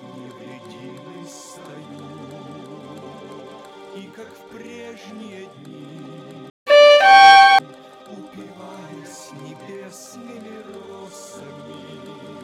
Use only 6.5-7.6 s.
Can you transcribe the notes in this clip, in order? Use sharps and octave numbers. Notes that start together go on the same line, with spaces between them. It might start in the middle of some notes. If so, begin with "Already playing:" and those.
D5
G5 C#6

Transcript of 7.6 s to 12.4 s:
упиваясь небесными росами,